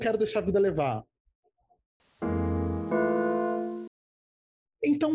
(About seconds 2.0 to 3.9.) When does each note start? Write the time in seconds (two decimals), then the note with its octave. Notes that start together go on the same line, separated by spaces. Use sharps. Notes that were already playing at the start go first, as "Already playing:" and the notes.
2.22 F2 E3 G#3 A#3
2.91 A3 F4 B4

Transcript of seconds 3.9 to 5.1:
Então